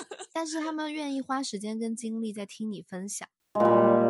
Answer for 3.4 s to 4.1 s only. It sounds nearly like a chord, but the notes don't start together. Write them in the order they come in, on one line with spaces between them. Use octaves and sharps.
G#3 A#2 G3